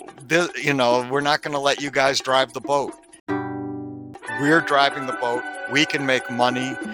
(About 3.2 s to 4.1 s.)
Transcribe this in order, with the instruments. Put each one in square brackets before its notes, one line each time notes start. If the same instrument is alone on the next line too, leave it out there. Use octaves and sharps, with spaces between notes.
[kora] G2 B2 G3 G4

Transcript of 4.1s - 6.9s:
We're driving the boat. We can make money.